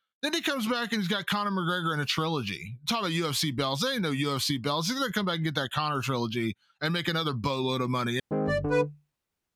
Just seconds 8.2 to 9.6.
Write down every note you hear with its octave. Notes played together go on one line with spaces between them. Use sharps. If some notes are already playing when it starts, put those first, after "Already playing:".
D#3 G#3 C4
G1 D5
D3
B4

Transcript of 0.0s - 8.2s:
Then he comes back and he's got Conor McGregor in a trilogy. Talk about UFC belts. They ain't no UFC belts. He's gonna come back and get that Conor trilogy and make another boatload of money,